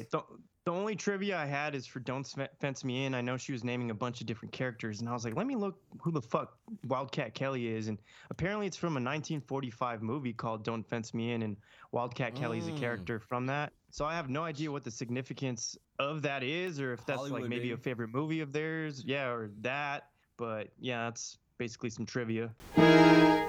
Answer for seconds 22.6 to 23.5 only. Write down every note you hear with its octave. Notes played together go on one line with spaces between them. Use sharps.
D#3 E3 D#4 E4 G#4 A#4